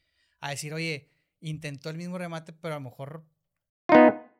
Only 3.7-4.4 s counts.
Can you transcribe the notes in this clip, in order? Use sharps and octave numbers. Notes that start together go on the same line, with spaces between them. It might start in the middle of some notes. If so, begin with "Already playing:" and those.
B3 D#4 F4